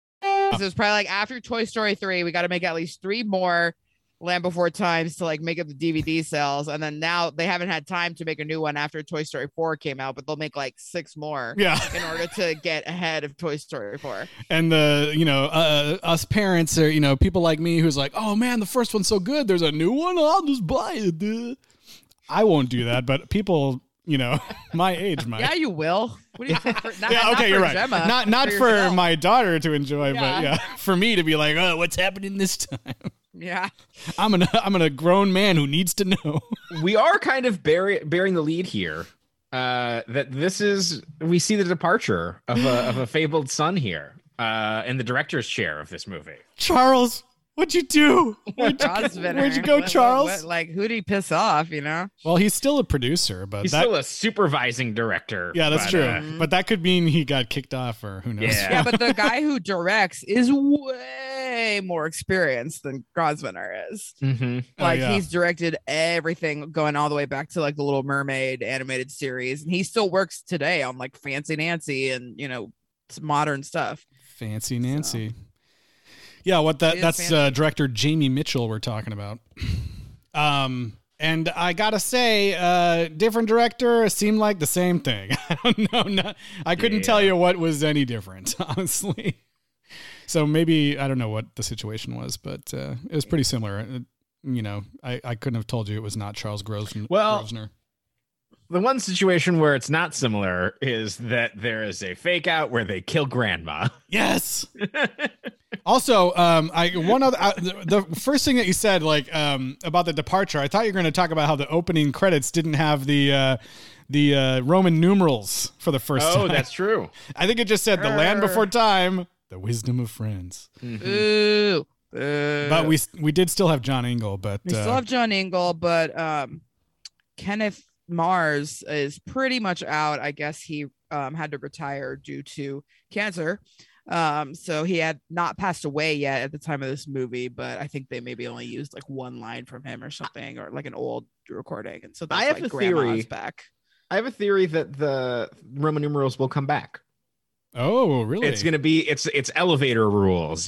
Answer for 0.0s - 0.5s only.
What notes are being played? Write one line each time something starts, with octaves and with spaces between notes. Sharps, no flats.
G4